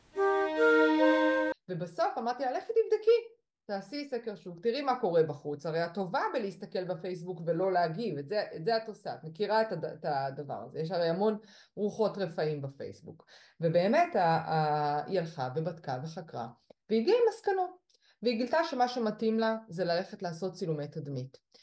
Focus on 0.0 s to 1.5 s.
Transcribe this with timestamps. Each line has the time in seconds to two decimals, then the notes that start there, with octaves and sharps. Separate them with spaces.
0.16 D#4 G4
0.58 A#4
0.99 C5